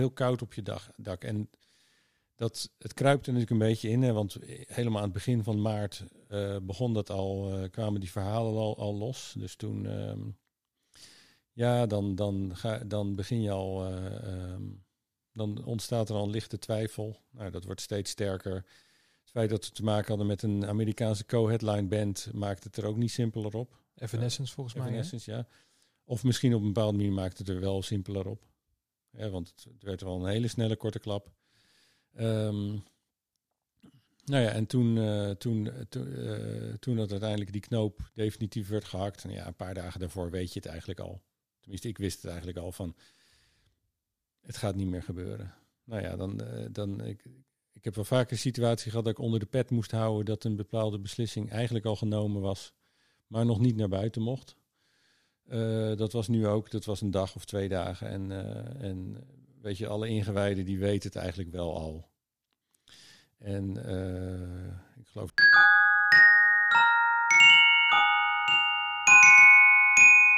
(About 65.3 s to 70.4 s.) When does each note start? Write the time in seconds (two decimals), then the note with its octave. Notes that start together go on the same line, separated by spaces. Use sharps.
65.38 G#6
65.53 G#5 D#6 F#6
66.12 A#6
66.71 A#5 F6
67.31 C#7
67.40 F7
67.50 F#7
67.90 G#5 D#6 F#6
68.48 F7
69.07 G#5 C6 F#6 D#7
69.23 C#7
69.38 C#7
69.97 D#7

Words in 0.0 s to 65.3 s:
heel koud op je dag, dak. En dat, het kruipt er natuurlijk een beetje in, hè, want helemaal aan het begin van maart uh, begon dat al, uh, kwamen die verhalen al, al los. Dus toen, uh, ja, dan, dan, ga, dan begin je al, uh, dan ontstaat er al een lichte twijfel. Nou, dat wordt steeds sterker. Het feit dat we te maken hadden met een Amerikaanse co-headline band maakt het er ook niet simpeler op. Evanescence volgens mij. Evanescence, ja. Of misschien op een bepaalde manier maakt het er wel simpeler op. Ja, want het, het werd wel een hele snelle korte klap. Um, nou ja, en toen, uh, toen, toen, uh, toen dat uiteindelijk die knoop definitief werd gehakt, en ja, een paar dagen daarvoor weet je het eigenlijk al. Tenminste, ik wist het eigenlijk al van, het gaat niet meer gebeuren. Nou ja, dan, dan ik, ik heb wel vaker een situatie gehad dat ik onder de pet moest houden dat een bepaalde beslissing eigenlijk al genomen was, maar nog niet naar buiten mocht. Dat was nu ook, dat was een dag of twee dagen. En, en weet je, alle ingewijden die weten het eigenlijk wel al. En uh, ik geloof